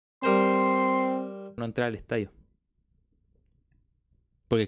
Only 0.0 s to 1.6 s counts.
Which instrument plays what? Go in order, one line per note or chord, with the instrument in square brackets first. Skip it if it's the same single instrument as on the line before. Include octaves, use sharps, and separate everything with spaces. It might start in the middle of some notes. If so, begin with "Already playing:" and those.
[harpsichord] G3 A#4 C5 [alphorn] C4 [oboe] C6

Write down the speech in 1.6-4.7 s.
no entrara al estadio. Porque